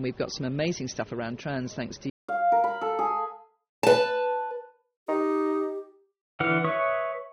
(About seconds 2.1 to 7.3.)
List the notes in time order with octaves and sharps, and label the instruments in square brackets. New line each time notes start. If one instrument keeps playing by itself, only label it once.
[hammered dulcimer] F5
A#4
B5
A4
G#4
[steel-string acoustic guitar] B4 A5
[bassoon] D#4 [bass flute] G4
[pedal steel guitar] D3 E3 B4 F#5 F6
B4 C#5 E5 C#6 D#6